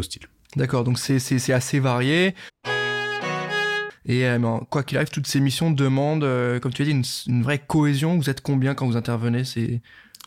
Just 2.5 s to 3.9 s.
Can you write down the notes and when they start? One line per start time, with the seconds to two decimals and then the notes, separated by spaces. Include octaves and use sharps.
2.65 B2 B3 G#4
3.21 D#3 F#3 B3 F#4
3.49 G#4